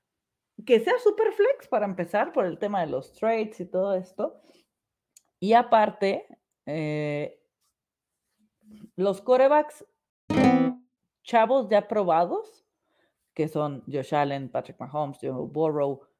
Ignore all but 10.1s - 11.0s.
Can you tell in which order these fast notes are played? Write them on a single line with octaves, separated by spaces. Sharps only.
D#4 E3 C4 D4 B3